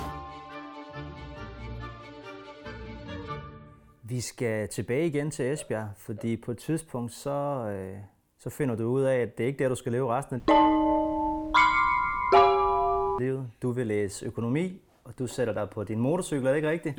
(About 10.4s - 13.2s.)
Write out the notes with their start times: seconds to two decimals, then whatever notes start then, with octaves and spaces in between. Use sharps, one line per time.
10.48 D#4 D5 D#5 A5
11.54 B5 C6 D6 F6 C7 C#7
12.32 G4 F5 G#5 B5 D6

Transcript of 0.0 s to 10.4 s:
Vi skal tilbage igen til Esbjerg, fordi på et tidspunkt så, øh, så finder du ud af, at det er ikke der, du skal leve resten af